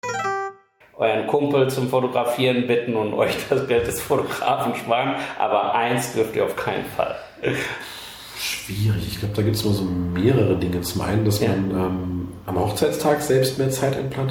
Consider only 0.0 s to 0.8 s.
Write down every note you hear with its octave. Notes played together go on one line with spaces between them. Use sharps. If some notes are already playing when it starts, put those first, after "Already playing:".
B4
A#4
G5
E5
G4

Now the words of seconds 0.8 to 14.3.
euren Kumpel zum Fotografieren bitten und euch das Geld des Fotografen sparen. Aber eins dürft ihr auf keinen Fall. Schwierig. Ich glaube, da gibt es nur so mehrere Dinge. Zum einen, dass ja. man ähm, am Hochzeitstag selbst mehr Zeit einplant.